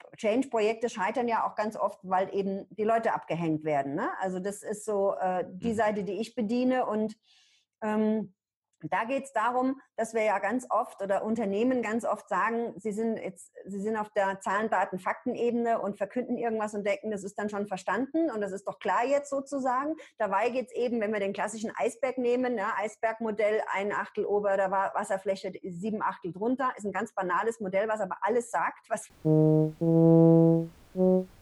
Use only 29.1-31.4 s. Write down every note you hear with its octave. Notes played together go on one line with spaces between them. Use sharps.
D#3
E3
F#3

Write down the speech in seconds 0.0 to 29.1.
Change-Projekte scheitern ja auch ganz oft, weil eben die Leute abgehängt werden. Ne? Also das ist so äh, die mhm. Seite, die ich bediene und ähm, da geht es darum, dass wir ja ganz oft oder Unternehmen ganz oft sagen, sie sind jetzt, sie sind auf der Zahlen, Daten, Faktenebene und verkünden irgendwas und denken, das ist dann schon verstanden und das ist doch klar jetzt sozusagen. Dabei geht es eben, wenn wir den klassischen Eisberg nehmen, ne, Eisbergmodell, ein Achtel ober der Wasserfläche, sieben Achtel drunter, ist ein ganz banales Modell, was aber alles sagt, was